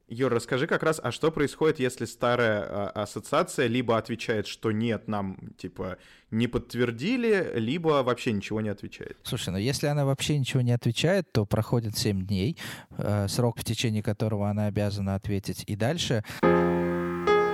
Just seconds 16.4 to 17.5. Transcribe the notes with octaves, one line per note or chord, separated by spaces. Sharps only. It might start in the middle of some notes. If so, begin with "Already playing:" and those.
F2 F3 G#4
G#4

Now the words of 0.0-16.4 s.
Юр, расскажи как раз, а что происходит, если старая а, ассоциация либо отвечает, что нет, нам, типа, не подтвердили, либо вообще ничего не отвечает? Слушай, ну если она вообще ничего не отвечает, то проходит 7 дней, э, срок, в течение которого она обязана ответить. И дальше